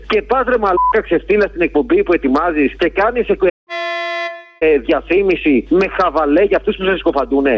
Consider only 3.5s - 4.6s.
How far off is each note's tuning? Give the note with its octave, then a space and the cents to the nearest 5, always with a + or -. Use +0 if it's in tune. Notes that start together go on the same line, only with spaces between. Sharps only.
F4 +0 E5 +45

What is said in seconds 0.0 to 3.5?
Και πας ρε μαλάκα ξεφτύλας στην εκπομπή που ετοιμάζεις και κάνεις